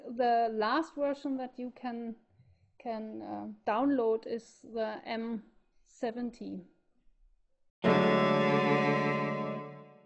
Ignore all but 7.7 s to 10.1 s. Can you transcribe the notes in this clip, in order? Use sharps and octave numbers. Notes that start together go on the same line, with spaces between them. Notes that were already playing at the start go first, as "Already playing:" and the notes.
D3 F#3 G#3 A3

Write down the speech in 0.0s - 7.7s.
the last version that you can can uh, download is the M70.